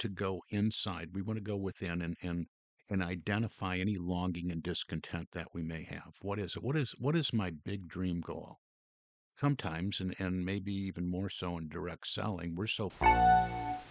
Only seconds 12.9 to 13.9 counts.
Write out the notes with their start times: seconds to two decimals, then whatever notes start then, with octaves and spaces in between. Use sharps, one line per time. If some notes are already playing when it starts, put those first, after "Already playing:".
13.01 A#1 F#5 A5